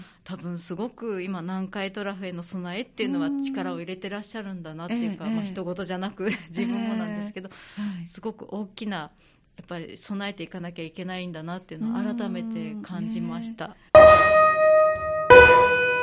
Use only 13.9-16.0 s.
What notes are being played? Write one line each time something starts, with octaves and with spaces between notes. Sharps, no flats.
D#5
B4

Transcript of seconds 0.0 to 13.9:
多分すごく今、南海トラフへの備えっていうのは力を入れてらっしゃるんだなっていうか、えー、まあ、人事じゃなく 自分もなんですけど、えー、すごく大きなやっぱり備えていかなきゃいけないんだなっていうのを改めて感じました。